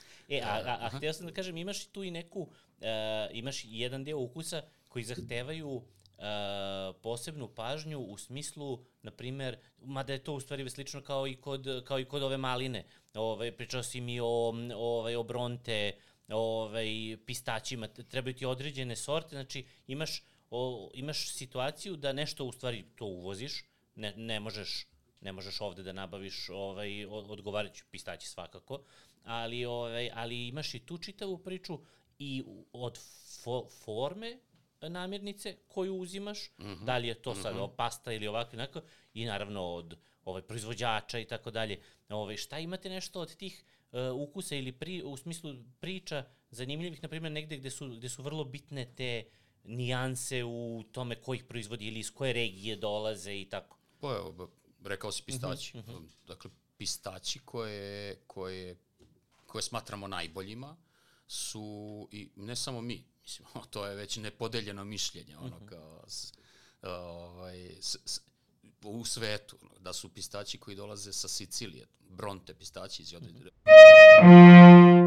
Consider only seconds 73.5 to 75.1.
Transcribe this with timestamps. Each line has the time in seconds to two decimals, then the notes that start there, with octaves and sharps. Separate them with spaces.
73.67 D#5
74.21 F3